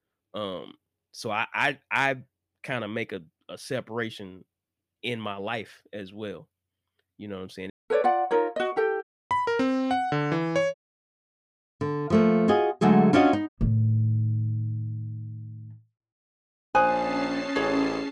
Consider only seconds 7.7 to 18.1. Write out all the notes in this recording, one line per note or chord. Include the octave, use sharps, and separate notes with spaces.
A4 B4 C#5 D5
F4 D5 F#5
D#4 F4 A#4 C#5
F#4 D#5
E4 G4 A4 G5
B5
A#4
C4
F#5
D3
E3
C#5
D3
F3 A3 A#3
F4 F#4 G#4 D#5
D3 F#3 G#3 A3 G#4
C#4 D4 F4 F#4 D#5
D#4
A2 D#3
A#1 C#4 C5 G#5 A5 D#6 F#6 C7
A1 G#4 C#5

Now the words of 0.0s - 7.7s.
Um, so I I, I kind of make a, a separation in my life as well. You know what I'm saying?